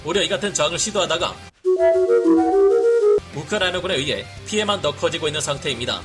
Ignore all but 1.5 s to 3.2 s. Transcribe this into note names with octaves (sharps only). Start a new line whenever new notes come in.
F#4
E5
F#4
A#4
E4
F#5
G4
A#4
A#4
G#4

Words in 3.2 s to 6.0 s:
우크라이나군에 의해 피해만 더 커지고 있는 상태입니다.